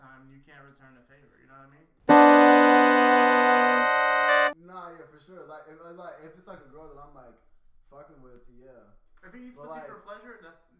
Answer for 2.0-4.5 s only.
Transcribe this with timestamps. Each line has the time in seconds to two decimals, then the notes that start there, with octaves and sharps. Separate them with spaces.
2.09 B3 D4 C5 D#5 F#5
4.28 D5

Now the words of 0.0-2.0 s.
time and you can't return a favor? You know what I mean?